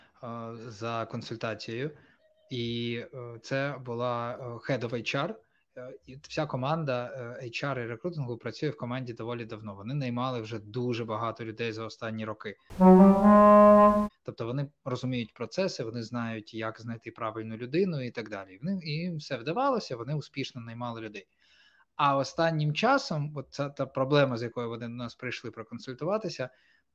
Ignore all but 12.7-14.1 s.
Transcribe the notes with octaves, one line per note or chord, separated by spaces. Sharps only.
F#3
G3
G#3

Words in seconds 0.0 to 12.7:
е, за консультацією. І е, це була е, Head of HR. Е, і вся команда HR і рекрутингу працює в команді доволі давно. Вони наймали вже дуже багато людей за останні роки.